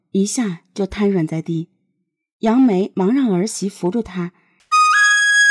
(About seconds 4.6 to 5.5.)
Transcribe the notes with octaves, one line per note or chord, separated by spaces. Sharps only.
D#6
G#6